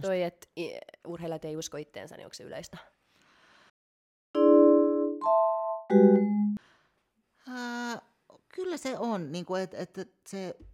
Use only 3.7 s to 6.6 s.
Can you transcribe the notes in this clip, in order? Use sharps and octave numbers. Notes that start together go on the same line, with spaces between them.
D4 E4 G#4 D5 C6
E5 A5 C6
G3 G#3 F#4 G4 B4
G#3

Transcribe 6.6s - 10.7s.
Ää, kyllä se on, niin kuin, että, että se,